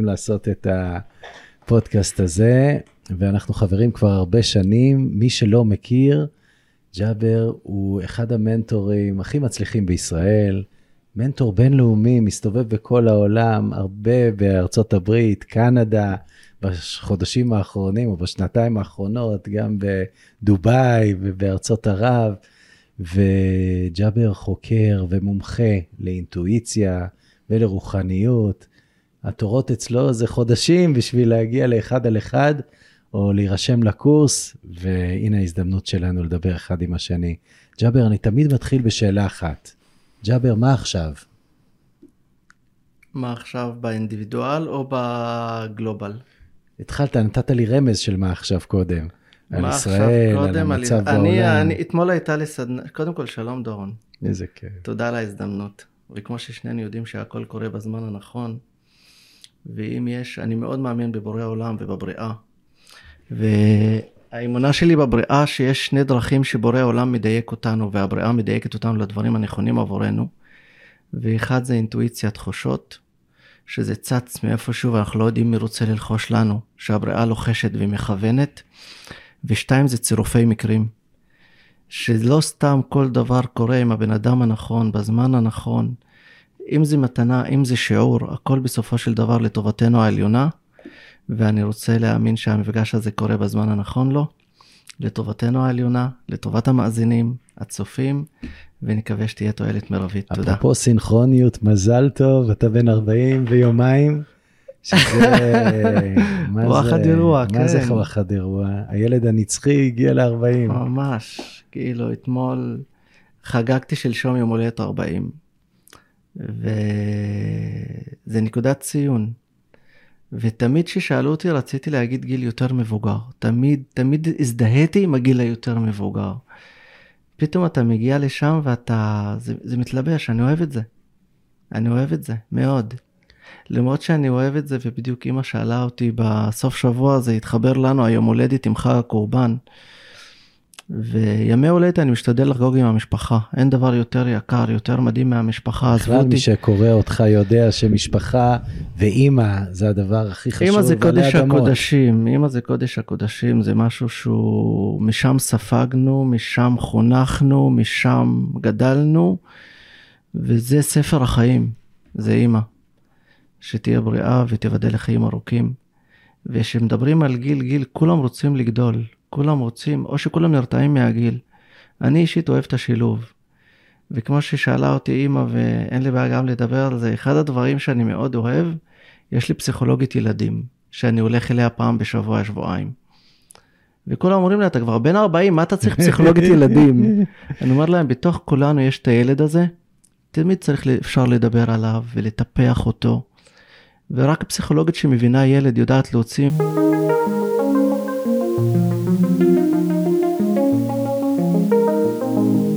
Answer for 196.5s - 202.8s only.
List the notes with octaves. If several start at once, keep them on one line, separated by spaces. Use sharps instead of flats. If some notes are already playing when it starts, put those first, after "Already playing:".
Already playing: D#3
G#4
D#4
G#4
A#4
G#3
G#3
C#4
C5
C#4
C5
A#3
F4
A#2
F3
F3
F#3
C4
F4
D#4
F3
D#4
F4
F4
G#3
C#4
A#2
C#4
C#4
C#4
F3
G#3
A#4
D#4
A#2
C4
G#3
D#3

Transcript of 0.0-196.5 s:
לעשות את הפודקאסט הזה, ואנחנו חברים כבר הרבה שנים. מי שלא מכיר, ג'אבר הוא אחד המנטורים הכי מצליחים בישראל, מנטור בינלאומי, מסתובב בכל העולם, הרבה בארצות הברית, קנדה, בחודשים האחרונים או בשנתיים האחרונות, גם בדובאי ובארצות ערב. וג'אבר חוקר ומומחה לאינטואיציה ולרוחניות. התורות אצלו זה חודשים בשביל להגיע לאחד על אחד או להירשם לקורס, והנה ההזדמנות שלנו לדבר אחד עם השני. ג'אבר, אני תמיד מתחיל בשאלה אחת. ג'אבר, מה עכשיו? מה עכשיו באינדיבידואל או בגלובל? התחלת, נתת לי רמז של מה עכשיו קודם. על ישראל, על? המצב אני, בעולם. אני, אתמול הייתה לי סדנה, קודם כל שלום דורון, איזה כיף. תודה על ההזדמנות. וכמו ששנינו יודעים שהכל קורה בזמן הנכון, ואם יש, אני מאוד מאמין בבורא עולם ובבריאה. והאמונה שלי בבריאה שיש שני דרכים שבורא עולם מדייק אותנו והבריאה מדייקת אותנו לדברים הנכונים עבורנו. ואחד זה אינטואיציה תחושות, שזה צץ מאיפשהו ואנחנו לא יודעים מי רוצה ללחוש לנו, שהבריאה לוחשת ומכוונת. ושתיים זה צירופי מקרים. שלא סתם כל דבר קורה עם הבן אדם הנכון, בזמן הנכון. אם זה מתנה, אם זה שיעור, הכל בסופו של דבר לטובתנו העליונה. ואני רוצה להאמין שהמפגש הזה קורה בזמן הנכון לו, לטובתנו העליונה, לטובת המאזינים, הצופים, ונקווה שתהיה תועלת מרבית. תודה. אפרופו סינכרוניות, מזל טוב, אתה בן 40 ויומיים. שזה, מה וואחד זה, אירוע, מה זה כן. וואחד אירוע? הילד הנצחי הגיע ל-40. ממש, כאילו אתמול חגגתי שלשום יום הולדת 40. וזה נקודת ציון. ותמיד כששאלו אותי רציתי להגיד גיל יותר מבוגר. תמיד, תמיד הזדהיתי עם הגיל היותר מבוגר. פתאום אתה מגיע לשם ואתה, זה, זה מתלבש, אני אוהב את זה. אני אוהב את זה, מאוד. למרות שאני אוהב את זה, ובדיוק אמא שאלה אותי בסוף שבוע הזה, התחבר לנו היום הולדת עם חג הקורבן. וימי הולדת אני משתדל לחגוג עם המשפחה, אין דבר יותר יקר, יותר מדהים מהמשפחה, בכלל. מי שקורא אותך יודע שמשפחה ואימא זה הדבר הכי חשוב. אמא זה קודש אדמות. הקודשים, אמא זה קודש הקודשים, זה משהו שהוא, משם ספגנו, משם חונכנו, משם גדלנו, וזה ספר החיים, זה אמא. שתהיה בריאה ותיבדל לחיים ארוכים. וכשמדברים על גיל, גיל, כולם רוצים לגדול, כולם רוצים, או שכולם נרתעים מהגיל. אני אישית אוהב את השילוב. וכמו ששאלה אותי אימא, ואין לי בעיה גם לדבר על זה, אחד הדברים שאני מאוד אוהב, יש לי פסיכולוגית ילדים, שאני הולך אליה פעם בשבוע, שבועיים. וכולם אומרים לי, אתה כבר בן 40, מה אתה צריך פסיכולוגית ילדים? אני אומר להם, בתוך כולנו יש את הילד הזה, תמיד צריך, אפשר לדבר עליו ולטפח אותו. ורק פסיכולוגית שמבינה ילד יודעת להוציא